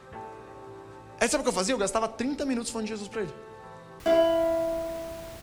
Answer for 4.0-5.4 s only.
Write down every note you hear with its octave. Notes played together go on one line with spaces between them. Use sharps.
E4 F5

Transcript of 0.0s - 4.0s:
Aí sabe o que eu fazia? Eu gastava 30 minutos falando de Jesus para ele.